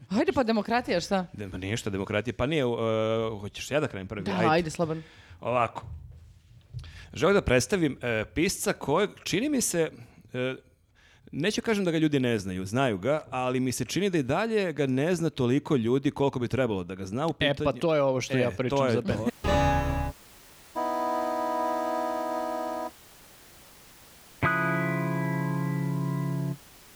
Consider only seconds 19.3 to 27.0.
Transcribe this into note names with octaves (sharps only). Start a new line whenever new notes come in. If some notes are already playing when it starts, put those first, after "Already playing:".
D1 E2 C#3 E3 G#3 B3 G#4 D5
B3 D#4 E4
C#3 F3 E4 D#6 F#6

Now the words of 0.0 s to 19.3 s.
Hajde pa demokratija, šta? De, pa ništa, demokratija. Pa nije, uh, hoćeš ja da krenem prvi? Da, ajde, slobodno. Ovako. Želim da predstavim e, pisca kojeg, čini mi se, e, neću kažem da ga ljudi ne znaju, znaju ga, ali mi se čini da i dalje ga ne zna toliko ljudi koliko bi trebalo da ga zna u E, pitanju. pa to je ovo što ja pričam to je za to.